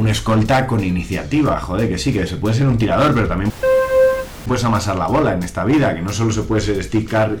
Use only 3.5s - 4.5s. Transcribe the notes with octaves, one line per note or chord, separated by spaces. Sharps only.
C5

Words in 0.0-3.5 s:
un escolta con iniciativa, joder, que sí, que se puede ser un tirador, pero también